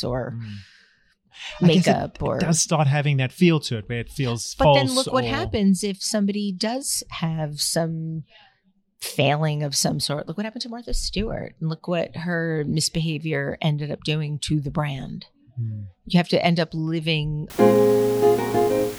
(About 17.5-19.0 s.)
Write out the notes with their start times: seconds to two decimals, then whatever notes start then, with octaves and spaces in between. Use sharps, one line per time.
17.58 A#2 G#3 C4 F4 G#4
18.22 F4 G#4
18.38 F#4 A#4
18.54 F4 G#4
18.70 C4 D#4